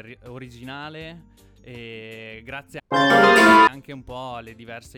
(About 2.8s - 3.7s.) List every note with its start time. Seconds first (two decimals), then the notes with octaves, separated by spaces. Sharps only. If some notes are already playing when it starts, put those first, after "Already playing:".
2.92 C#3 C5 G6 A6
3.10 G3 A#3 F5
3.23 C5 D#6 F6 A6
3.36 A3 E4 F4 A5
3.48 B5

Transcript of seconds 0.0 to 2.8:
ri- originale e grazie